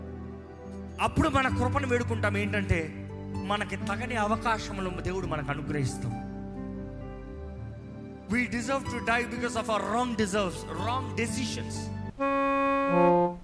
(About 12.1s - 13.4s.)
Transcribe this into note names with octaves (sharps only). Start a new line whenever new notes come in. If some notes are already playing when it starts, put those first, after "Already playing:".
C#4
F3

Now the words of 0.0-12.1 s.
అప్పుడు మన కృపను వేడుకుంటాం. ఏంటంటే మనకి తగని అవకాశములు దేవుడు మనకు అనుగ్రహిస్తాం. We deserve to die because of our wrong deserves wrong decisions